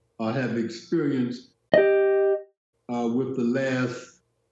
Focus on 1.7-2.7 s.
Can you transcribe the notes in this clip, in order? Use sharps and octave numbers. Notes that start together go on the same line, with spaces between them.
G4 D#5